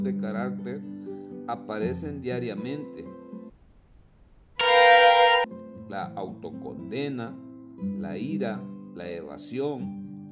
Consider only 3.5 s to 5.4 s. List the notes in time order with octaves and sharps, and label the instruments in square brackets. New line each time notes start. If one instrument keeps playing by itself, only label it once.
[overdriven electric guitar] A#4 [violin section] B4 F5 G5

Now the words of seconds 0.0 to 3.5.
de carácter aparecen diariamente.